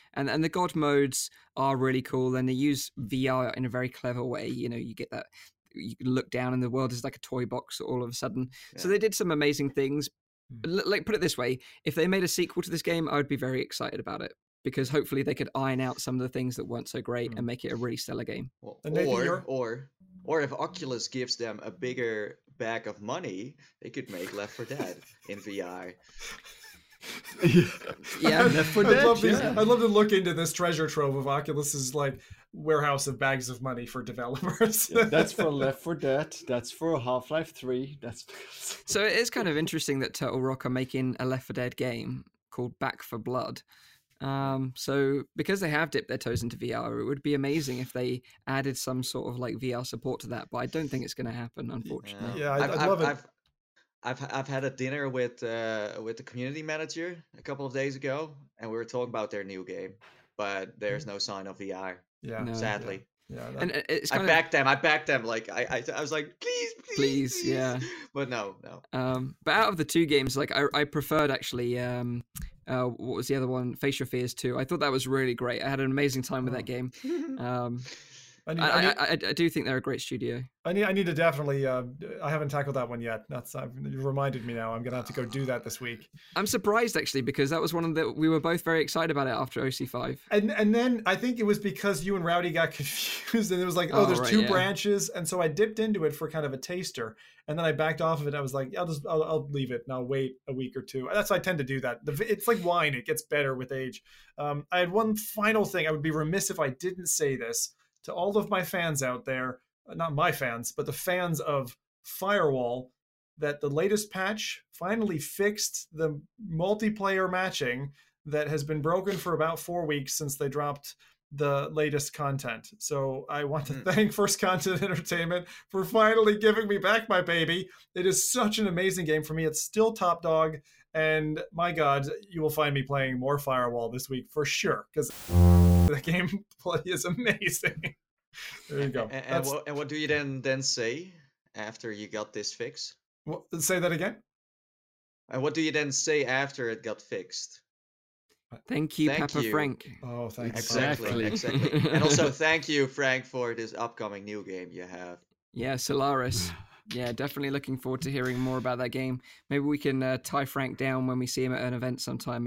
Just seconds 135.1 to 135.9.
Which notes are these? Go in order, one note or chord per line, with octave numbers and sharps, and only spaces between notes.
F2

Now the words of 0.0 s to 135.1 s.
And and the god modes are really cool, and they use VR in a very clever way. You know, you get that you can look down and the world is like a toy box all of a sudden. So they did some amazing things. Hmm. Like put it this way, if they made a sequel to this game, I would be very excited about it because hopefully they could iron out some of the things that weren't so great Hmm. and make it a really stellar game. Well, or or or if Oculus gives them a bigger bag of money, they could make Left 4 Dead in VR. Yeah, Left 4 I'd Dead, love, these- yeah. I'd love to look into this treasure trove of Oculus's like warehouse of bags of money for developers. Yeah, that's for Left 4 Dead. That's for Half Life 3. That's So it is kind of interesting that Turtle Rock are making a Left 4 Dead game called Back 4 Blood. Um, so because they have dipped their toes into VR, it would be amazing if they added some sort of like VR support to that. But I don't think it's going to happen, unfortunately. Yeah, I'd- I've, I'd I've, love it. I've, I've I've had a dinner with uh, with the community manager a couple of days ago, and we were talking about their new game, but there's no sign of VR. yeah, No. Sadly, yeah. that- And it- it's I kind of backed them. I backed them. Like I, I, I was like, please, please, Please, yeah. But no, no. Um, but out of the two games, like I, I preferred actually. Um, uh, what was the other one? Face Your Fears 2. I thought that was really great. I had an amazing time with Oh. that game. Um, I need, I, I, need, I, do think they're a great studio. I need, I need to definitely. Uh, I haven't tackled that one yet. That's I've, you reminded me now. I'm gonna have to go do that this week. I'm surprised actually because that was one of the we were both very excited about it after OC5. And and then I think it was because you and Rowdy got confused, and it was like, oh, Oh, there's right, two yeah. branches, and so I dipped into it for kind of a taster, and then I backed off of it. I was like, I'll just I'll, I'll leave it and I'll wait a week or two. That's how I tend to do that. It's like wine; it gets better with age. Um, I had one final thing. I would be remiss if I didn't say this to all of my fans out there, uh, not my fans, but the fans of Firewall. That the latest patch finally fixed the multiplayer matching that has been broken for about four weeks since they dropped the latest content. So I want to Hmm. thank First Contact Entertainment for finally giving me back my baby. It is such an amazing game for me. It's still top dog. And my God, you will find me playing more Firewall this week for sure because